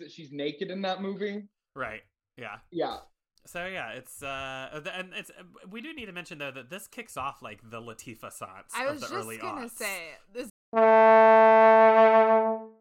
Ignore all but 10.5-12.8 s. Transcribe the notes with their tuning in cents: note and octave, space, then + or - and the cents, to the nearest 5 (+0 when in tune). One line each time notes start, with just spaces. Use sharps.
A3 +15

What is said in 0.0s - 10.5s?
that she's naked in that movie. right. Yeah. Yeah, So yeah, it's uh, and it's we do need to mention though that this kicks off like the Latifah science I of was the just early gonna aughts. say, is